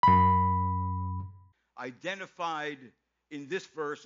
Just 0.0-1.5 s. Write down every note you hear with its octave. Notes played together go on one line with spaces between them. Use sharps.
F#2 B5